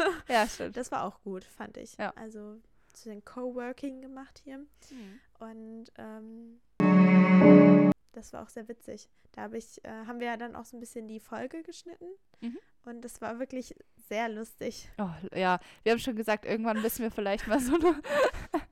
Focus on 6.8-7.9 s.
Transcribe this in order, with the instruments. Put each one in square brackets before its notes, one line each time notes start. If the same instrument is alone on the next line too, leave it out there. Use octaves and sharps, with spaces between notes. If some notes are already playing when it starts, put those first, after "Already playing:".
Already playing: [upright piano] D3 G#3 D4 [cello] F#3
[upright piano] D3 G#3 D4 G#4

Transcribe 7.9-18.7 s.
das war auch sehr witzig. Da hab ich, äh, haben wir ja dann auch so ein bisschen die Folge geschnitten. Mhm. Und das war wirklich sehr lustig. Oh, ja, wir haben schon gesagt, irgendwann müssen wir vielleicht mal so eine,